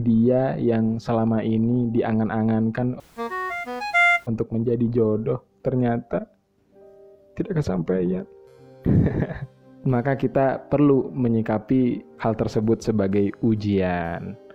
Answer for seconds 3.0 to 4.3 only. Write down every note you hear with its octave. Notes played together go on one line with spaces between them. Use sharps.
A#3
F#4
F5
B3
G#5
F5